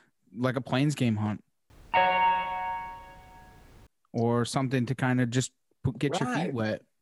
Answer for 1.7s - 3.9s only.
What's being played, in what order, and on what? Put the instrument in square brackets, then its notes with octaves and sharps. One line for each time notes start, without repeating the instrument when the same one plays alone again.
[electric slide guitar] C#5 E5 F#5 A#5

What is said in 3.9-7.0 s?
or something to kind of just put, get right. your feet wet.